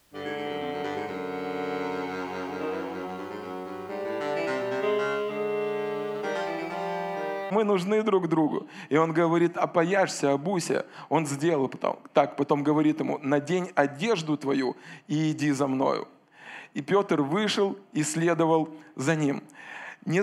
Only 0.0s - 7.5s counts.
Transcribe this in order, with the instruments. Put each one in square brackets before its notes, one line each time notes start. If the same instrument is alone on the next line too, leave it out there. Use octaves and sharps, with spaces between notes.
[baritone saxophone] G2 [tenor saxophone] D3
[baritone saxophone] G#2
G#2
G2
F#2
F2
F#2
G2
G#2
[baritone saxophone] F#2 [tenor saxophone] D3
[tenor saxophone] C#3
D3
D#3
E3
E3
F#3
[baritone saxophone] F#2
G2
G#2
F#2
G2
[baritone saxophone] G#2 [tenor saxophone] G3
[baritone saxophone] A2
D3
E3
C3
B2
C3
[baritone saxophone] C3 [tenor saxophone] G#3
[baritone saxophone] C#3
[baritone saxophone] D3 [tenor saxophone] G#3
[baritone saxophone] D3
[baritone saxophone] D#3 [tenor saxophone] G3
[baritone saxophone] F3
E3
[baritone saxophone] E3 [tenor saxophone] F#3
[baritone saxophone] F3 [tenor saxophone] G3
[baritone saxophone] D#3